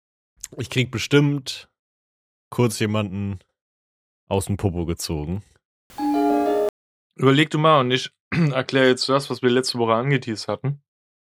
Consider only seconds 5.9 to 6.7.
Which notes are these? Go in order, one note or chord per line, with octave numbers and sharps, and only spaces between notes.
D4 G#5
G#4 F5
A#3 D5
D#4 G#4 D#5